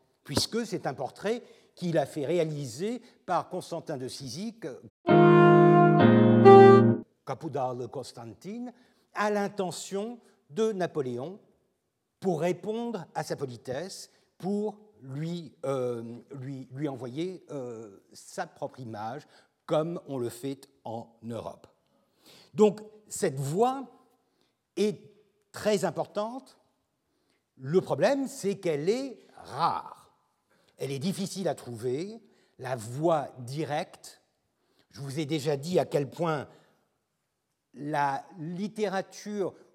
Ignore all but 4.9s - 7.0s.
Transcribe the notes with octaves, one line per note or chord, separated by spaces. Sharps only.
D#3 G#3 D#4 F4
A#2 G#3 C4 D#4
G4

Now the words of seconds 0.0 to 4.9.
puisque c'est un portrait qu'il a fait réaliser par Constantin de Cyzique,